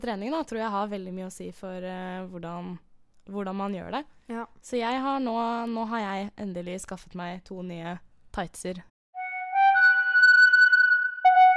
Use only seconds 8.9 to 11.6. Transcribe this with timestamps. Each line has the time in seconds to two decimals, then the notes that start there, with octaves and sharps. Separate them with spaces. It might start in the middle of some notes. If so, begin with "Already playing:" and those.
9.15 F#5
9.52 G5
9.74 F#6
11.25 F#5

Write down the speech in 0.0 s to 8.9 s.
trening, da, tror jeg har veldig mye å si for uh, hvordan, hvordan man gjør det. Ja. Så jeg har nå, nå har jeg endelig skaffet meg to nye tightser